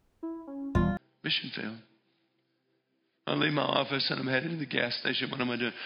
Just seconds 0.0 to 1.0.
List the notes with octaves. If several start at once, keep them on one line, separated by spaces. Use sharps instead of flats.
E4
C#4
D#1 E3 G3 B3 F4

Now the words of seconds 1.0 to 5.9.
mission field. I leave my office and I'm headed to the gas station. What am I doing?